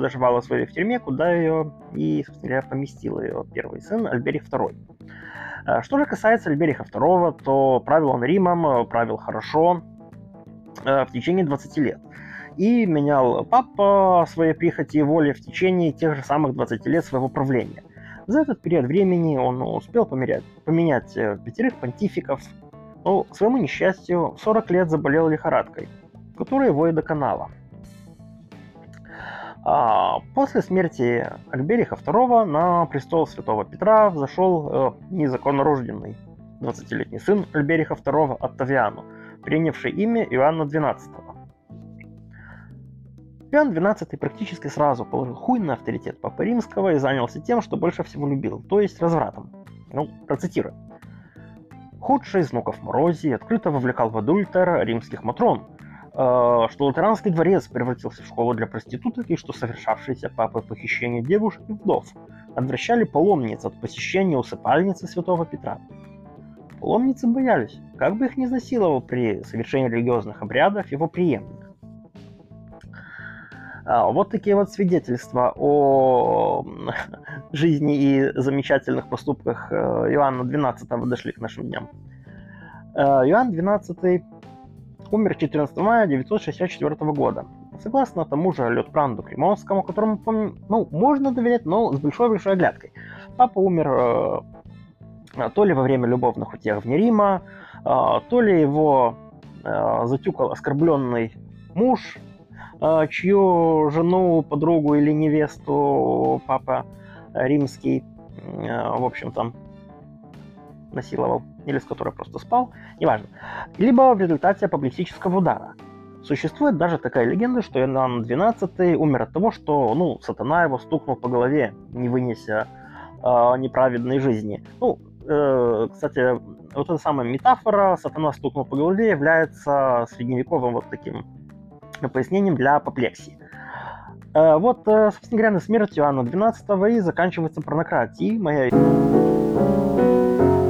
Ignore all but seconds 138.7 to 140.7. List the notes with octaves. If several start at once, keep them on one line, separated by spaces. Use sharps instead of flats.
D2 C#3 E3
E3 A3 D4 F#4
C#2 C#3 G3 C#4
F#3 B3 F#4
F#2 C#3 F#3